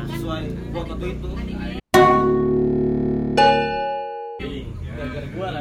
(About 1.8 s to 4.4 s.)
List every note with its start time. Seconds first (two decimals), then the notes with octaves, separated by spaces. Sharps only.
1.94 D1 F#4
3.37 A#4 C#5 G#5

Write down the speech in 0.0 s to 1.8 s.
sesuai gua waktu itu.